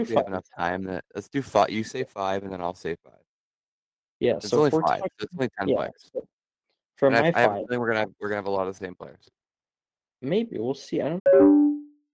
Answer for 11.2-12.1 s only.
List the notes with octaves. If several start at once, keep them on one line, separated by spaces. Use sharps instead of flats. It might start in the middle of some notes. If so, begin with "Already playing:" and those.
C#5
G4
D4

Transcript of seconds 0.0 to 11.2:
we five. have enough time. That let's do five. You say five, and then I'll say five. Yeah, it's so only five. Talking, so it's only ten yeah, players. So and my I, five, I think we're gonna have, we're gonna have a lot of the same players. Maybe we'll see. I don't